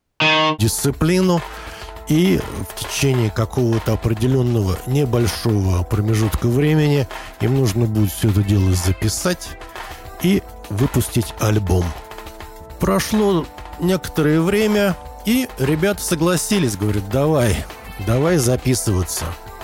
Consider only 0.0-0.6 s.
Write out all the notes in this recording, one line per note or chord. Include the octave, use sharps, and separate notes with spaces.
D#3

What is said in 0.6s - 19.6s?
дисциплину, и в течение какого-то определенного небольшого промежутка времени им нужно будет все это дело записать и выпустить альбом. Прошло некоторое время, и ребята согласились, говорят, давай, давай записываться.